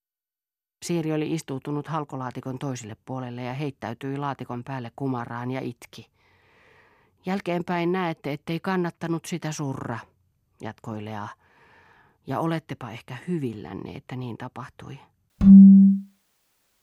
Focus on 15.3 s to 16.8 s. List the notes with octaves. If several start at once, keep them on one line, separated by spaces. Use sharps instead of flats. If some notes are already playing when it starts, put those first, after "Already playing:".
G3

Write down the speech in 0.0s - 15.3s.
Siiri oli istuutunut halkolaatikon toiselle puolelle ja heittäytyi laatikon päälle kumaraan ja itki. Jälkeenpäin näette, ettei kannattanut sitä surra, jatkoi Lea. Ja olettepa ehkä hyvillänne, että niin tapahtui.